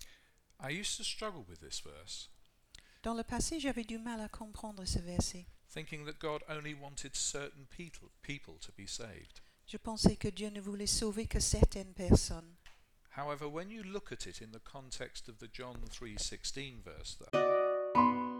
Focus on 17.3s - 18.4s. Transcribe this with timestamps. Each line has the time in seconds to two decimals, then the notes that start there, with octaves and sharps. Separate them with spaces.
17.33 F#4 D5 D#5
17.95 B3 B5 C6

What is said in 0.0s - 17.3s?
I used to struggle with this verse, Dans le passé, j'avais du mal à comprendre ce verset. thinking that God only wanted certain people, people to be saved. Je pensais que Dieu ne voulait sauver que certaines personnes. However, when you look at it in the context of the John 3:16 verse that